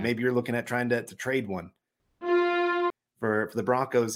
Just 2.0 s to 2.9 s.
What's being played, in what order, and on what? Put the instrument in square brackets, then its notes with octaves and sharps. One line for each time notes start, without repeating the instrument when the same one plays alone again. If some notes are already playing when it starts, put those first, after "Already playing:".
[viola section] F4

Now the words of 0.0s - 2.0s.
Maybe you're looking at trying to, to trade one